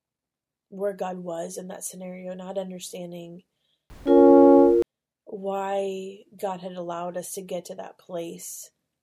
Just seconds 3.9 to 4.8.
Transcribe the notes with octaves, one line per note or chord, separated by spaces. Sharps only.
C#4 F4 A#4